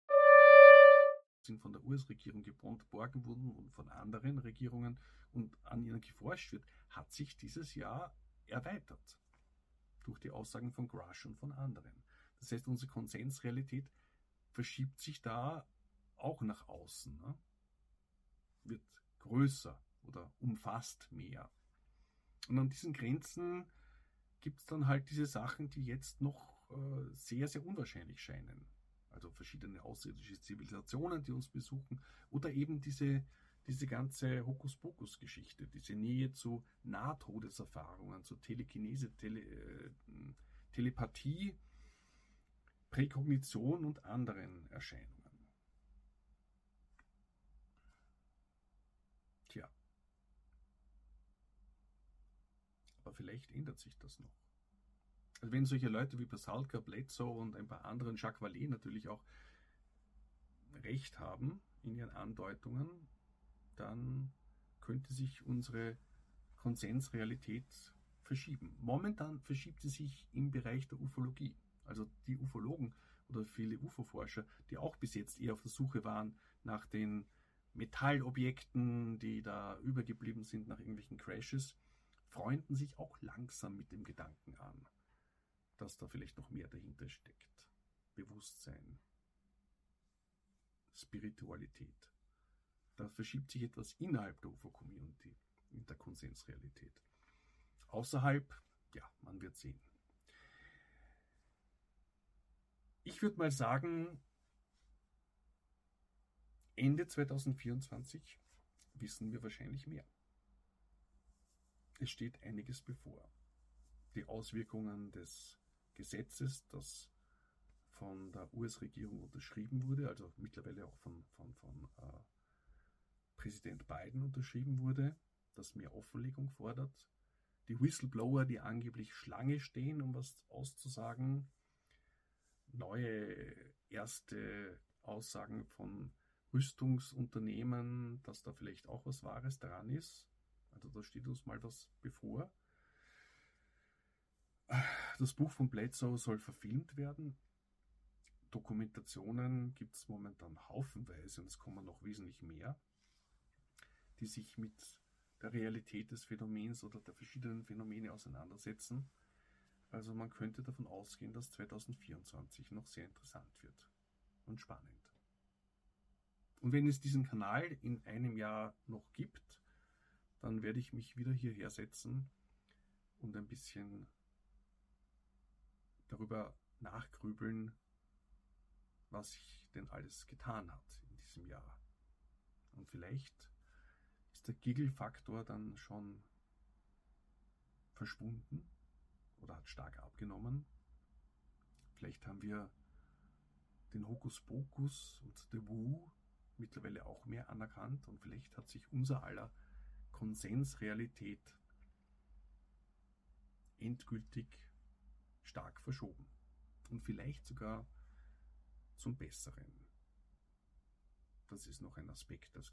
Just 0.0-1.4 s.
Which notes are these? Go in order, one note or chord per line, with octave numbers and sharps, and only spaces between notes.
C#5 D5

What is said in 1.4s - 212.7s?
sind, von der US-Regierung geborgen wurden und von anderen Regierungen und an ihnen geforscht wird, hat sich dieses Jahr erweitert. Durch die Aussagen von Grush und von anderen. Das heißt, unsere Konsensrealität verschiebt sich da auch nach außen, ne? wird größer oder umfasst mehr. Und an diesen Grenzen gibt es dann halt diese Sachen, die jetzt noch äh, sehr, sehr unwahrscheinlich scheinen. Also verschiedene außerirdische Zivilisationen, die uns besuchen, oder eben diese, diese ganze Hokuspokus-Geschichte, diese Nähe zu Nahtodeserfahrungen, zu Telekinese, Tele, äh, Telepathie, Präkognition und anderen Erscheinungen. Tja. Aber vielleicht ändert sich das noch. Also wenn solche Leute wie Pasalka, Bledsoe und ein paar anderen, Jacques Vallée natürlich auch recht haben in ihren Andeutungen, dann könnte sich unsere Konsensrealität verschieben. Momentan verschiebt sie sich im Bereich der Ufologie. Also die Ufologen oder viele UFO-Forscher, die auch bis jetzt eher auf der Suche waren nach den Metallobjekten, die da übergeblieben sind nach irgendwelchen Crashes, freunden sich auch langsam mit dem Gedanken an, dass da vielleicht noch mehr dahinter steckt. Bewusstsein, Spiritualität. Da verschiebt sich etwas innerhalb der UFO-Community, in der Konsensrealität. Außerhalb, ja, man wird sehen. Ich würde mal sagen, Ende 2024 wissen wir wahrscheinlich mehr es steht einiges bevor. Die Auswirkungen des Gesetzes, das von der US-Regierung unterschrieben wurde, also mittlerweile auch von, von, von äh, Präsident Biden unterschrieben wurde, das mehr Offenlegung fordert, die Whistleblower, die angeblich Schlange stehen, um was auszusagen, neue erste Aussagen von Rüstungsunternehmen, dass da vielleicht auch was Wahres dran ist. Also da steht uns mal was bevor. Das Buch von Bledsoe soll verfilmt werden. Dokumentationen gibt es momentan haufenweise und es kommen noch wesentlich mehr, die sich mit der Realität des Phänomens oder der verschiedenen Phänomene auseinandersetzen. Also man könnte davon ausgehen, dass 2024 noch sehr interessant wird und spannend. Und wenn es diesen Kanal in einem Jahr noch gibt, dann werde ich mich wieder hierher setzen und ein bisschen darüber nachgrübeln, was sich denn alles getan hat in diesem Jahr. Und vielleicht ist der Giggle-Faktor dann schon verschwunden oder hat stark abgenommen. Vielleicht haben wir den Hokuspokus und The Woo mittlerweile auch mehr anerkannt und vielleicht hat sich unser aller Konsensrealität endgültig stark verschoben und vielleicht sogar zum Besseren. Das ist noch ein Aspekt als